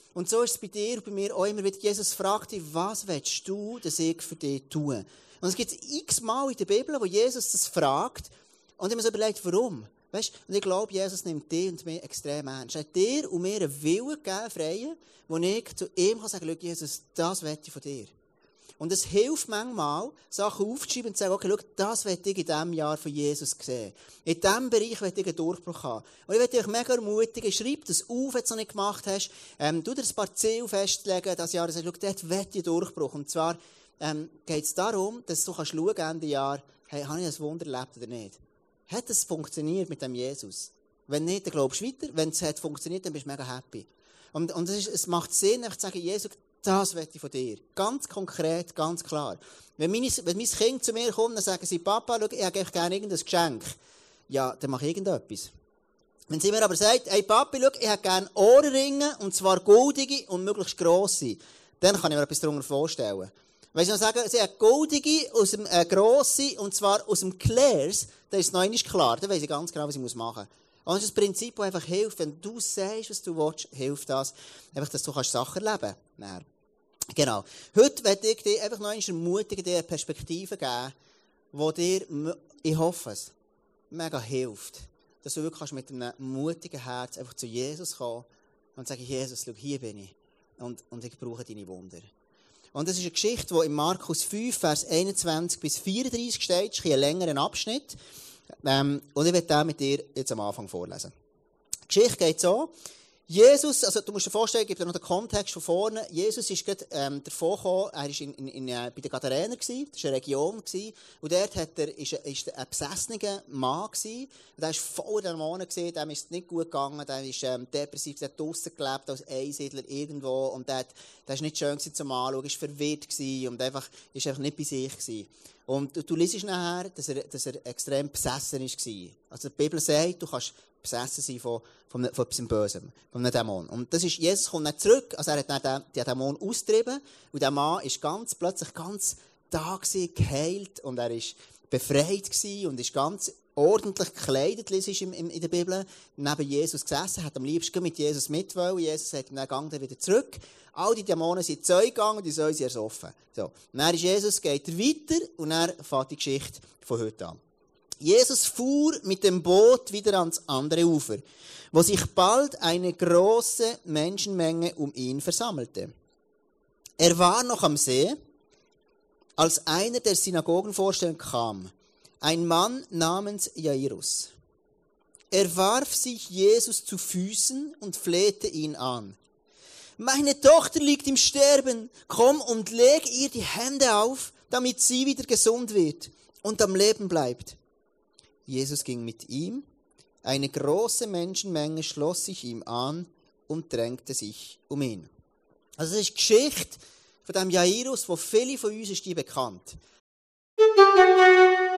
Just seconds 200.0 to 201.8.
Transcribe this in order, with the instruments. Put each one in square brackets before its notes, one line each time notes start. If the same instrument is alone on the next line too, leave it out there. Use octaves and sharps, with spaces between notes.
[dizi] A4
G4
F#4
F#4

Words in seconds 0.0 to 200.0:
Und so ist es bei dir und bei mir auch immer wieder. Jesus fragt dich, was willst du, dass ich für dich tue? Und es gibt x-mal in der Bibel, wo Jesus das fragt. Und ich habe mir so überlegt, warum? Weißt, und ich glaube, Jesus nimmt dich und mich extrem ernst. Er hat dir und mir einen Willen gegeben, freien, wo ich zu ihm kann sagen kann, Jesus, das will ich von dir. Und es hilft manchmal, Sachen aufzuschreiben und zu sagen, okay, schau, das will ich in diesem Jahr von Jesus sehen. In diesem Bereich will ich einen Durchbruch haben. Und ich möchte euch mega ermutigen, schreib das auf, wenn du es noch nicht gemacht hast. Ähm, du dir ein paar Ziele festlegen, das Jahr, und sagst, schau, dort will ich einen Durchbruch. Und zwar, ähm, geht es darum, dass du kannst schauen, Ende Jahr, hey, habe ich ein Wunder erlebt oder nicht? Hat es funktioniert mit dem Jesus? Wenn nicht, dann glaubst du weiter. Wenn es hat funktioniert, dann bist du mega happy. Und, und es, ist, es macht Sinn, einfach zu sagen, Jesus, das will ich von dir. Ganz konkret, ganz klar. Wenn, meine, wenn mein Kind zu mir kommt, dann sagen sie, Papa, schau, ich hätte gerne irgendein Geschenk. Ja, dann mache ich irgendetwas. Wenn sie mir aber sagt, hey Papi, schau, ich hätte gerne Ohrringe, und zwar goldige und möglichst grosse, dann kann ich mir etwas darunter vorstellen. Wenn sie noch sagen, sie hat goldige aus dem äh, grosse, und zwar aus dem Clairs, dann ist es noch einmal klar. Dann weiss ich ganz genau, was ich machen muss. Und das Prinzip, das einfach hilft. Wenn du sagst, was du willst, hilft das. Einfach, dass du kannst Sachen erleben kannst. Genau. Heute werde ich dir einfach noch einmal ermutigen, dir eine Perspektive geben, die dir, ich hoffe es, mega hilft. Dass du wirklich mit einem mutigen Herz einfach zu Jesus kommen und sagen, Jesus, schau, hier bin ich. Und, und ich brauche deine Wunder. Und das ist eine Geschichte, die in Markus 5, Vers 21 bis 34 steht. Das ist ein längerer Abschnitt. Ähm, und ich werde den mit dir jetzt am Anfang vorlesen. Die Geschichte geht so. Jesus, also du musst dir vorstellen, ich gebe dir noch den Kontext von vorne. Jesus ist gerade ähm, davor gekommen, er war in, in, in, äh, bei den Gadarener, gewesen, das war eine Region, gewesen, und dort hat er, ist, ist ein besessener Mann gewesen, und der war voll Dämonen gewesen, dem ist es nicht gut gegangen, der ist ähm, depressiv, der hat draussen gelebt als Einsiedler irgendwo, und der, der ist nicht schön gewesen zum Anschauen, ist verwirrt gewesen, und einfach, ist einfach nicht bei sich gewesen. Und du, liest nachher, dass er, dass er extrem besessen war. Also die Bibel sagt, du kannst besessen sein von, von, von etwas Bösem, von einem Dämon. Und das ist, Jesus kommt dann zurück, also er hat dann den, den Dämon austrieben, und der Mann ist ganz, plötzlich ganz da gewesen, geheilt, und er ist befreit gewesen, und ist ganz ordentlich gekleidet, liest in, in, in der Bibel, neben Jesus gesessen, hat am liebsten mit Jesus mitwollen. Jesus ihm dann, gang wieder zurück. All die Dämonen sind Zeug gegangen, die sollen sie ersoffen. So. Und dann ist Jesus, geht er weiter, und er fährt die Geschichte von heute an. Jesus fuhr mit dem Boot wieder ans andere Ufer, wo sich bald eine große Menschenmenge um ihn versammelte. Er war noch am See, als einer der Synagogenvorsteher kam ein Mann namens Jairus. Er warf sich Jesus zu Füßen und flehte ihn an. Meine Tochter liegt im Sterben. Komm und leg ihr die Hände auf, damit sie wieder gesund wird und am Leben bleibt. Jesus ging mit ihm. Eine große Menschenmenge schloss sich ihm an und drängte sich um ihn. Also das ist die Geschichte von dem Jairus, wo viele von uns ist die bekannt.